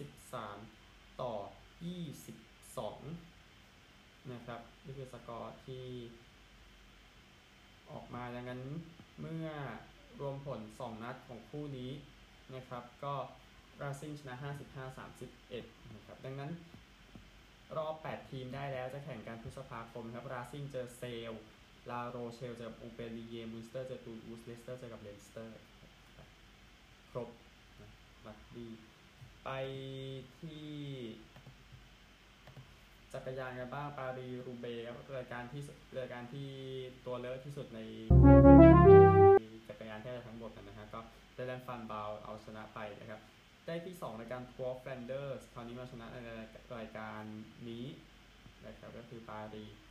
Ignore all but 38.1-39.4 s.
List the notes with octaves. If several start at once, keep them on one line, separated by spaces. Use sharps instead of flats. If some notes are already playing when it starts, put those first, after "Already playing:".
Already playing: C#2 C3 F3
C#4
C#2 C#3 F3 C#4
E4
F4
G2 E3 G4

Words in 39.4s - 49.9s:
จักรยานแทบทั้งหมดนะฮะก็ได้แลนฟันบาวเอาชนะไปนะครับ ได้ที่2รายการทัวร์แฟนเดอร์สคราวนี้มาชนะใน รายการนี้นะครับก็คือปารี